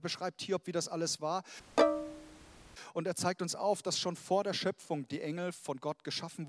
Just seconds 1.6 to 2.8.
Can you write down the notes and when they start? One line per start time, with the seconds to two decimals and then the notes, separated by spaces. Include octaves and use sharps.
1.78 D#4 D5 E5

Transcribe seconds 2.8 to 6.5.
Und er zeigt uns auf, dass schon vor der Schöpfung die Engel von Gott geschaffen